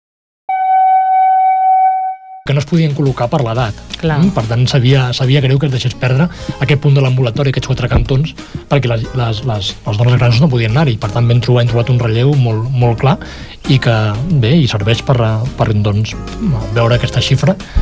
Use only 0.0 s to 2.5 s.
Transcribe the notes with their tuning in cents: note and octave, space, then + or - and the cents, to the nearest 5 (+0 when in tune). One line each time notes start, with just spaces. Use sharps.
F#5 +35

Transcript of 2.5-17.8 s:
que no es podien col·locar per l'edat. Mm? Per tant, sabia, sabia greu que es deixés perdre aquest punt de l'ambulatori, aquests quatre cantons, perquè les, les, les, les dones grans no podien anar-hi. Per tant, vam trobar, hem trobat un relleu molt, molt clar i que, bé, i serveix per, per doncs, veure aquesta xifra,